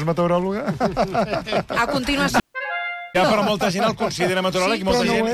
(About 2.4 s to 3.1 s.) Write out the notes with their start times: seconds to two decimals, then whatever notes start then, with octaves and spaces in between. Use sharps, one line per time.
2.55 C5
2.60 C#5
2.65 G#5
2.70 F5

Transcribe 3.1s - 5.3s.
Ja, però molta gent el considera meteoròleg Sí, i molta no gent...